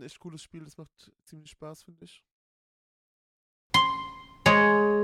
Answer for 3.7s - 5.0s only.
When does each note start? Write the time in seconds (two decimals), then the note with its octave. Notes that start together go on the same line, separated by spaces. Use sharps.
3.74 C6
4.46 G#3 C#5